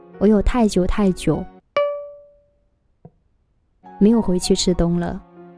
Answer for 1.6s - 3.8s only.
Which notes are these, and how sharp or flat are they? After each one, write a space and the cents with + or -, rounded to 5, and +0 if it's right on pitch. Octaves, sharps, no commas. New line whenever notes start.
D5 -25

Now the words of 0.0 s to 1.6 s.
我有太久太久